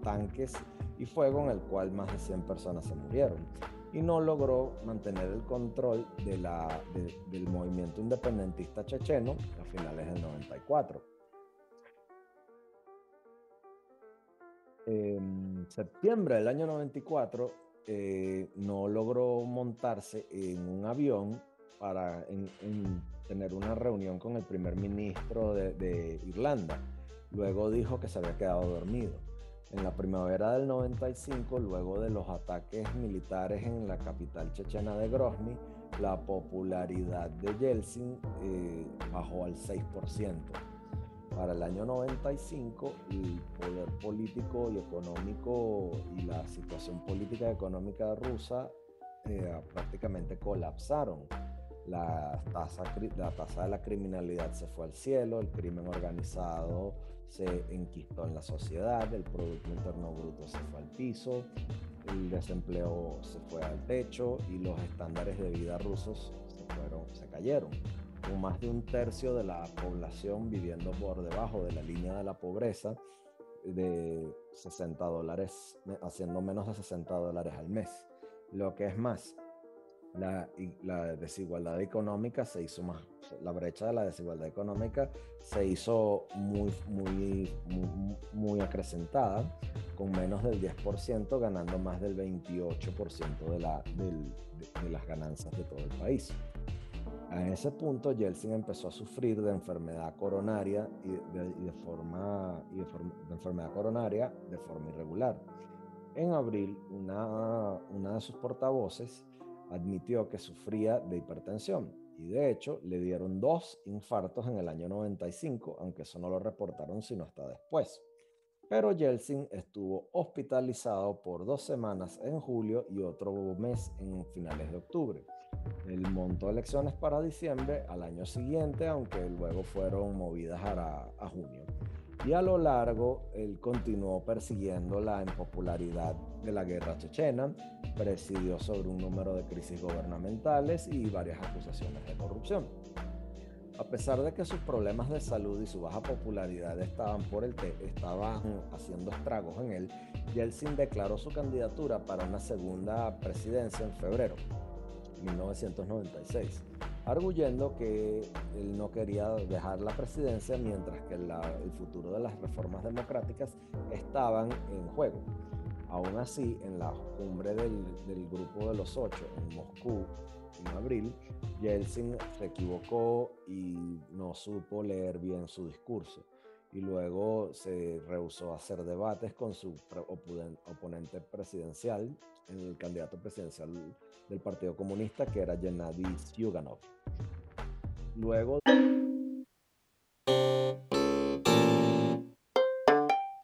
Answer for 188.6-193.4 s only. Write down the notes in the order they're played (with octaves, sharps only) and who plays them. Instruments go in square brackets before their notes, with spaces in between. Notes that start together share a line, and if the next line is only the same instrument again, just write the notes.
[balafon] C4 C#4 D#4 B4 C5 D5
[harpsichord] C3 D4
C#2 A4
A1 A#2 A4 A#4 A5 D6
[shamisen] C5
D3
G5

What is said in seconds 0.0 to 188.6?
tanques y fuego en el cual más de 100 personas se murieron y no logró mantener el control de la, del movimiento independentista checheno a finales del 94. En septiembre del año 94 eh, no logró montarse en un avión para tener una reunión con el primer ministro de Irlanda. Luego dijo que se había quedado dormido. En la primavera del 95, luego de los ataques militares en la capital chechena de Grozny, la popularidad de Yeltsin eh, bajó al 6%. Para el año 95, el poder político y económico y la situación política y económica rusa eh, prácticamente colapsaron la tasa, la tasa de la criminalidad se fue al cielo, el crimen organizado se enquistó en la sociedad, el Producto Interno Bruto se fue al piso, el desempleo se fue al techo y los estándares de vida rusos se, cayeron. Con más de un tercio de la población viviendo por debajo de la línea de la pobreza de 60 dólares, haciendo menos de 60 dólares al mes. Lo que es más, la, la, desigualdad económica se hizo más, la brecha de la desigualdad económica se hizo muy, muy, muy, acrecentada, con menos del 10% ganando más del 28% de, la, de, las ganancias de todo el país. A ese punto, Yeltsin empezó a sufrir de enfermedad coronaria y de, forma, enfermedad coronaria de forma irregular. En abril, una, una de sus portavoces admitió que sufría de hipertensión y de hecho le dieron dos infartos en el año 95, aunque eso no lo reportaron sino hasta después. Pero Yeltsin estuvo hospitalizado por dos semanas en julio y otro mes en finales de octubre. Él montó elecciones para diciembre al año siguiente, aunque luego fueron movidas a, a junio. Y a lo largo, él continuó persiguiendo la impopularidad de la guerra chechena, presidió sobre un número de crisis gubernamentales y varias acusaciones de corrupción. A pesar de que sus problemas de salud y su baja popularidad estaban, por el estaban haciendo estragos en él, Yeltsin declaró su candidatura para una segunda presidencia en febrero de 1996 arguyendo que él no quería dejar la presidencia mientras que el futuro de las reformas democráticas estaban en juego. Aún así, en la cumbre del, grupo de los ocho en Moscú en abril, Yeltsin se equivocó y no supo leer bien su discurso y luego se rehusó a hacer debates con su oponente presidencial, el candidato presidencial del Partido Comunista, que era Gennady Zyuganov. Luego